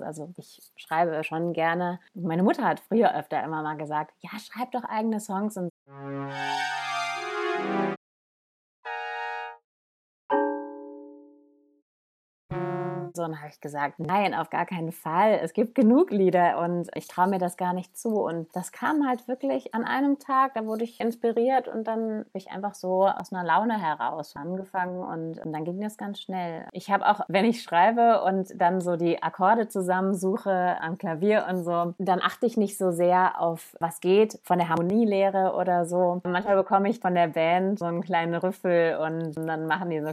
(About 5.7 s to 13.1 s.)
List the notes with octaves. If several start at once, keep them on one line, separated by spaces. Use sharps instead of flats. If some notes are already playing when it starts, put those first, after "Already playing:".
C#3
F#5 G5 A5 A#5 G6 G#6
F5 G5 D6 D#6 C7
F4 F#4 G#4
E3 G3 B3 C#4 G4
A#4 D#5 F#5 G#5 A#5
D4 E4 G#4 C#5 A5 B5
D3 F3 F#3 F4